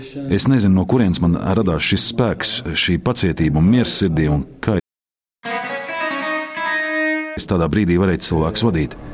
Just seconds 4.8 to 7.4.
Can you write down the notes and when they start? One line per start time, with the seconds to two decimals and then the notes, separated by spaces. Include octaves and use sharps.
5.46 A#3
5.51 B3
5.65 B3
5.70 C#4
5.89 E4
6.00 D#4
6.11 C#4
6.22 D#4
6.57 E4
6.66 D#4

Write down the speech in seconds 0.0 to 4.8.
Es nezinu, no kurienes man radās šis spēks, šī pacietība un miers sirdī, un kā